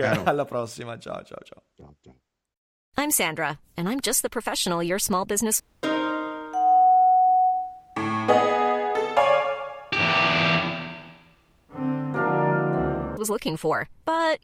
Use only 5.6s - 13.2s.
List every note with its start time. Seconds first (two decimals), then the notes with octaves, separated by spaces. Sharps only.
5.83 D#4 A#4 C5
6.53 F#5
7.96 A2
8.28 B3 G#4 D#5
8.95 A4
9.17 C#5 D5 F5 G#5
9.93 E2 G4
11.70 D3 C4
12.14 D3 F3 G#3 A#3 D4 E4 F#4 F5
12.73 C#2 E3 C4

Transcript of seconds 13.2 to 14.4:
was looking for. But